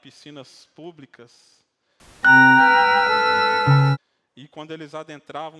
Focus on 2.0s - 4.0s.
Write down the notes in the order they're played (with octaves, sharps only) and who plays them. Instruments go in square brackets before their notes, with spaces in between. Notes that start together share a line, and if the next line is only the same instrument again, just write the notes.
[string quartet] C3 A#6 [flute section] G5 A#5 [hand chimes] F#6
[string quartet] B4 E6 F6
[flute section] A4
[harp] C#3 G#5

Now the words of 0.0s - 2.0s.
piscinas públicas,